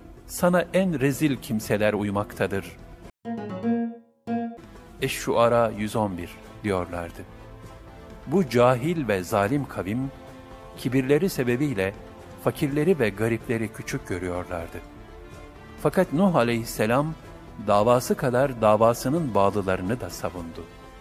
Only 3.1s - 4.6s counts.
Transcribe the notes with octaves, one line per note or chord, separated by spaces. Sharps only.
A#3
G#3
F#3
A#3
A#3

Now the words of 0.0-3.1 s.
Sana en rezil kimseler uymaktadır.